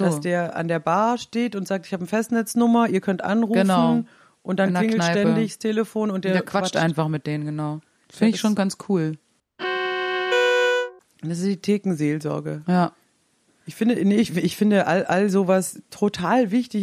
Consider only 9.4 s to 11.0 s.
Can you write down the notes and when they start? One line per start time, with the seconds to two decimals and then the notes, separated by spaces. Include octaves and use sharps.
9.60 F#4 C5
10.32 B4